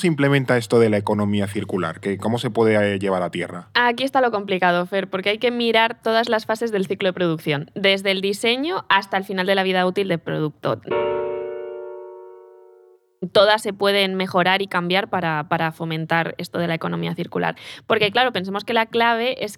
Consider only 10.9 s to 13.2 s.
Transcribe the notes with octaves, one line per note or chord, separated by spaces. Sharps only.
F#4 A4 A#4 D5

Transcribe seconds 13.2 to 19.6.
Todas se pueden mejorar y cambiar para, para fomentar esto de la economía circular. Porque, claro, pensemos que la clave es